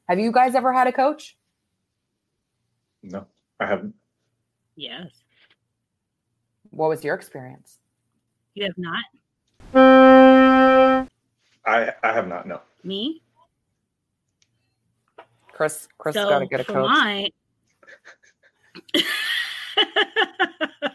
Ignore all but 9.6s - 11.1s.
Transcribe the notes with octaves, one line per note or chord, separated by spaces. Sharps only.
C4